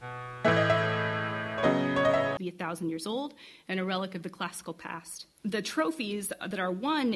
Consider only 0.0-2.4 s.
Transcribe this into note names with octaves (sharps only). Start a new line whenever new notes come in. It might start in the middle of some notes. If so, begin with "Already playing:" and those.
Already playing: B2
A2 E3 A3 E5
D#5
E5
C#5
C#3 F#3 B3 D#5
C#5
D#5
E5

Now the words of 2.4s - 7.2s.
be a thousand years old and a relic of the classical past. The trophies that are won